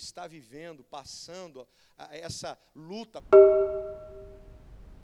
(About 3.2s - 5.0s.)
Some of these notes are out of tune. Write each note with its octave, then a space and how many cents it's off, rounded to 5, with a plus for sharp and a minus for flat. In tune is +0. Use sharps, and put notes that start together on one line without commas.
G4 +0 D#5 +5